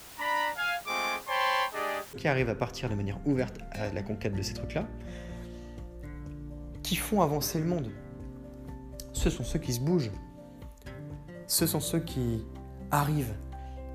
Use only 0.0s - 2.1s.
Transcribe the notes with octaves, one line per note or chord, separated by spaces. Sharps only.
D4 A#5 B5
F5 G#5
G#3 A3 C4 F4 G#4 D6
C5 C#5 G5 A5 B5 C6
G#3 D4 G4 G#4 D5 D#5